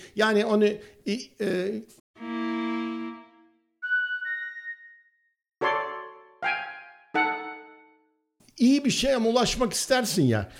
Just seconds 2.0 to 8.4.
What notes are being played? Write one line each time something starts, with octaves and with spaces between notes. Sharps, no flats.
A#3 E4
F#6
A#6
F#4 A4 C#5 D5 C6
F5 G5 G#5
D#4 A4 F#5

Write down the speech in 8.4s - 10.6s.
iyi bir şey ama ulaşmak istersin ya.